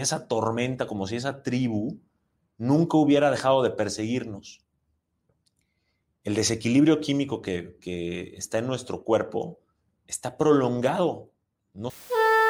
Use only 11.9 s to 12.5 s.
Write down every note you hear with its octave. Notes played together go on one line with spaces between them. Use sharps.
B4
A4